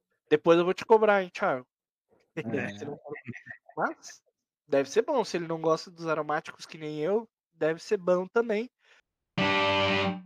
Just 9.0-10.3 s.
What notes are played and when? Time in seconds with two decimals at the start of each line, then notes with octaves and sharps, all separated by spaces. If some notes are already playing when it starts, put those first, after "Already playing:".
9.39 G3 D4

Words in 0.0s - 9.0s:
Depois eu vou te cobrar, hein, Thiago. É. mas deve ser bom. Se ele não gosta dos aromáticos que nem eu, deve ser bom também.